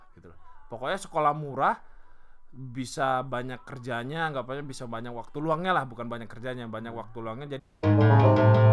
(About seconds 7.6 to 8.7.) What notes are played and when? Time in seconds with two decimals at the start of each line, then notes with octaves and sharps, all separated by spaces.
7.83 G#2 D#3
7.97 A2 D3
8.10 C#3
8.19 G#2 C3
8.36 A2 C3
8.54 A2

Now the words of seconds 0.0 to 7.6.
gitu loh. Pokoknya sekolah murah bisa banyak kerjanya anggapannya bisa banyak waktu luangnya lah bukan banyak kerjanya banyak waktu luangnya